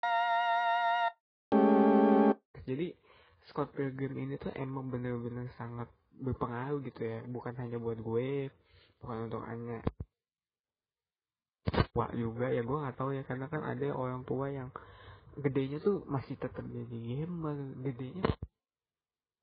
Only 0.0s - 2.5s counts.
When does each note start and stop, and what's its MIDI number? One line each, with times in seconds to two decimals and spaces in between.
0.03 1.08 77
0.03 1.08 82
1.52 2.32 56
1.52 2.32 57
1.52 2.32 61
1.52 2.32 67